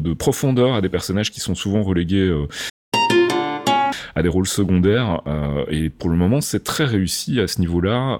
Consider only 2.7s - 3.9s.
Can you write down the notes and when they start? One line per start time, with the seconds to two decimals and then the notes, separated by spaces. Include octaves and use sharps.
2.94 A#5
3.10 F4
3.30 D3
3.67 C#4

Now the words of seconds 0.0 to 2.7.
de, profondeur à des personnages qui sont souvent relégués euh,